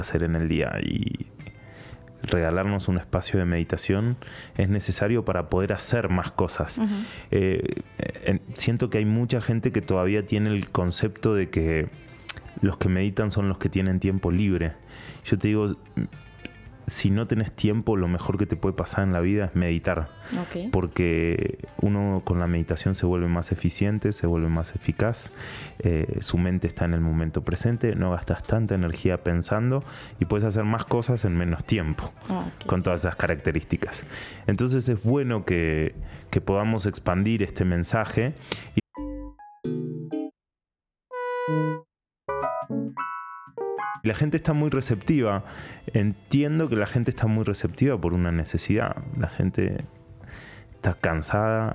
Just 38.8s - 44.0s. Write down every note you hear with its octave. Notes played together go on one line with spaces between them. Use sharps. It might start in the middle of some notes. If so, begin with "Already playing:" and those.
G1 D4 C5 A5 B5
G#5
C3 D#3 B3 E4 F#4 A4
C#4 D#4 A4 D#5 G5
B4
D#3
C#2 G#4 C#5 B5 D6 F#6
D#5 E5 F#5 B5 D#6
C3 A3 A#3 C#4
B5 C#6 E6 F#6
G4 A#4
G#5 C6 C#6 D#6 F#6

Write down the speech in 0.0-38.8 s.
hacer en el día y regalarnos un espacio de meditación es necesario para poder hacer más cosas. Eh, siento que hay mucha gente que todavía tiene el concepto de que los que meditan son los que tienen tiempo libre. Yo te digo, si no tenés tiempo, lo mejor que te puede pasar en la vida es meditar. Porque uno con la meditación se vuelve más eficiente, se vuelve más eficaz, eh, su mente está en el momento presente, no gastas tanta energía pensando y puedes hacer más cosas en menos tiempo, con todas esas características. Entonces es bueno que, que podamos expandir este mensaje y